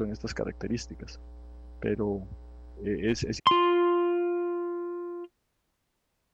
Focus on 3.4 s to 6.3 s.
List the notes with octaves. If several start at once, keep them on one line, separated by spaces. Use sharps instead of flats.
F4 C6